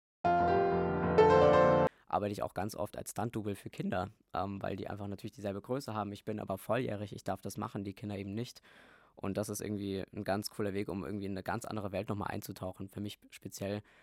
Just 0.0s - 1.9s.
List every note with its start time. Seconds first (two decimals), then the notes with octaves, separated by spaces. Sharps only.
0.24 F2 F4
0.40 F1
0.48 G4
0.55 F1
0.72 F1
0.87 D3
1.03 F1
1.18 D3 A4
1.30 C5
1.33 D3
1.42 D5
1.49 F2 C5
1.64 D3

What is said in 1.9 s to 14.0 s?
arbeite ich auch ganz oft als Stunt-Double für Kinder, ähm, weil die einfach natürlich dieselbe Größe haben. Ich bin aber volljährig, ich darf das machen, die Kinder eben nicht. Und das ist irgendwie ein ganz cooler Weg, um irgendwie in eine ganz andere Welt nochmal einzutauchen, für mich speziell